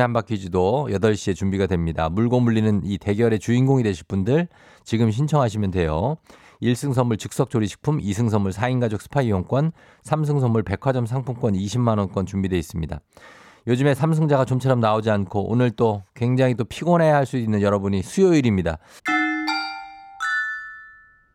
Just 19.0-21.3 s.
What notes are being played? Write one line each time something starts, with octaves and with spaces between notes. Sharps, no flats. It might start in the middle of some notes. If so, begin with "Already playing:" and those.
D#4 F#5 E6 F#6 A6 C7
G5 A5 F6
E6 F#6 A6